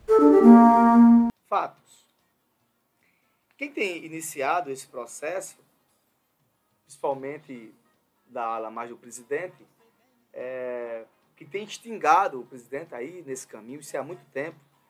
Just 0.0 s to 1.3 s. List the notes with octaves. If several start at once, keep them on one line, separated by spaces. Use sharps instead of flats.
A4
D4
G4
A#3